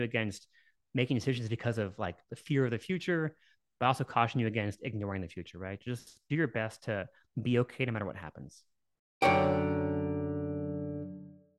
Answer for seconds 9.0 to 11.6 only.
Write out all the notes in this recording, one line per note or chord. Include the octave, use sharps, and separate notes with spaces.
F#2 D3 G3 C#5 D5 G5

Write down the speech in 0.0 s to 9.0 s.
against making decisions because of like the fear of the future, but also caution you against ignoring the future, right? Just do your best to be okay no matter what happens.